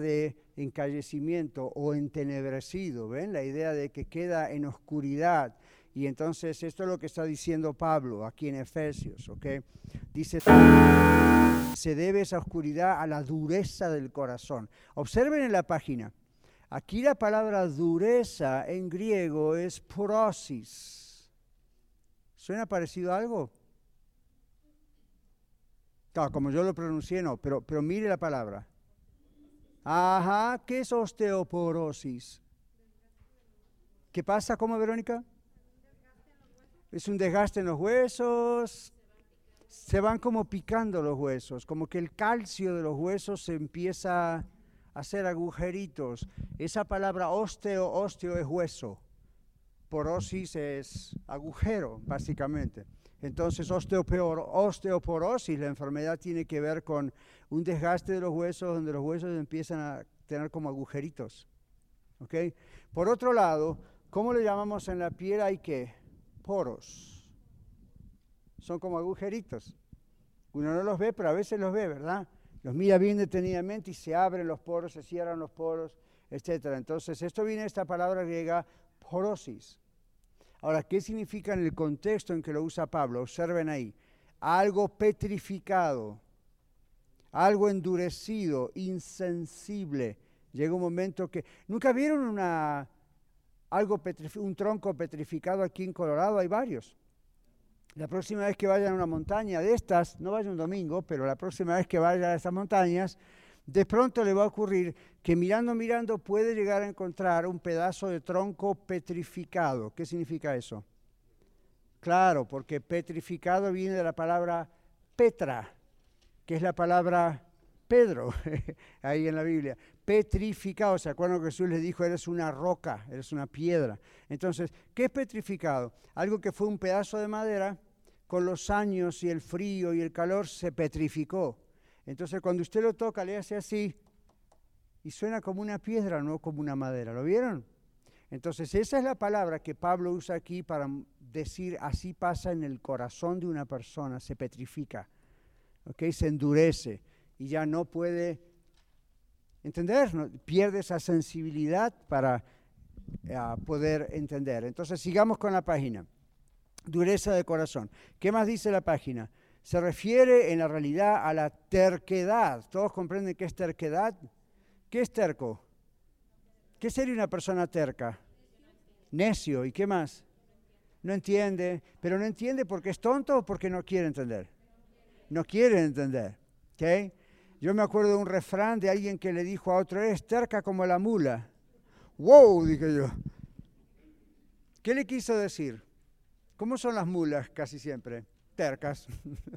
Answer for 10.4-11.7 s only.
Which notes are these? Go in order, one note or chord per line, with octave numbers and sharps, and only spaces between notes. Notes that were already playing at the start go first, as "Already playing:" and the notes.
E2 D3 G#3